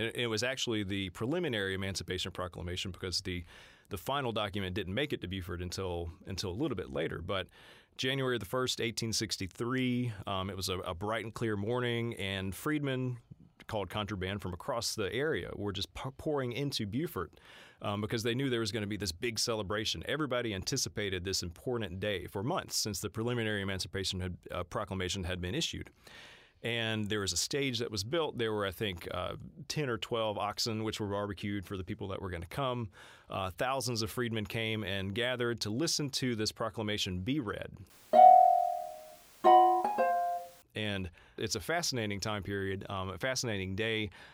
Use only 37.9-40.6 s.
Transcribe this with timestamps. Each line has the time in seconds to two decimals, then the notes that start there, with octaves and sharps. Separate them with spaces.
38.13 D#5 F5 F#5
39.44 F4 D#5 F#5 B5
39.84 G#5
39.98 C5 F5